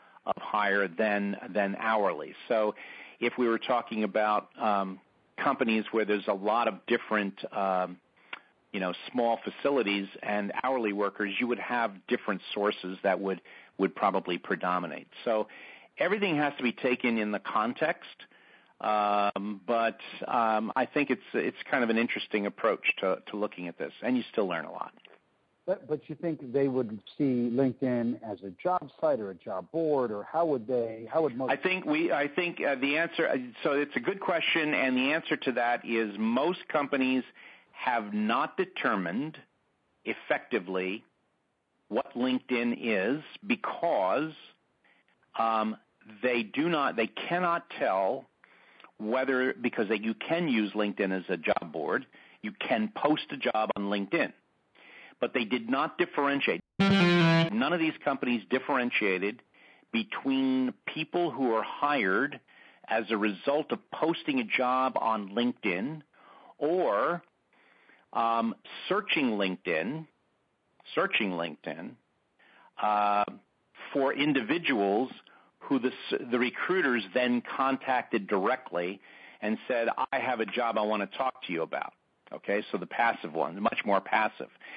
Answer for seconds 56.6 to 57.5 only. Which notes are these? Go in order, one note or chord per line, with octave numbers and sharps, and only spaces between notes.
G3
G3
F3
E3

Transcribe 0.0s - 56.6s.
of hire than than hourly. So if we were talking about um, companies where there's a lot of different, um, you know, small facilities and hourly workers, you would have different sources that would would probably predominate. So everything has to be taken in the context. Um, but um, I think it's it's kind of an interesting approach to, to looking at this, and you still learn a lot. But, but you think they would see LinkedIn as a job site or a job board, or how would they? How would most? I think we. I think the answer. So it's a good question, and the answer to that is most companies have not determined effectively what LinkedIn is because um, they do not, they cannot tell whether because you can use LinkedIn as a job board, you can post a job on LinkedIn, but they did not differentiate.